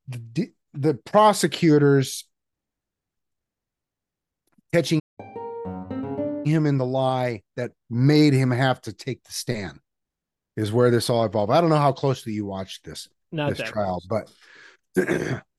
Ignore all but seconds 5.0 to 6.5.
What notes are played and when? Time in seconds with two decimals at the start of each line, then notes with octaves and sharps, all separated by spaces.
5.19 G5
5.36 A#4
5.65 F#2
5.90 C4
6.03 C#3
6.18 D4